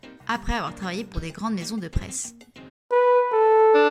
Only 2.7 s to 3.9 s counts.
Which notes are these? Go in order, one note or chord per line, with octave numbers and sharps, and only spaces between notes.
B4
A4
D4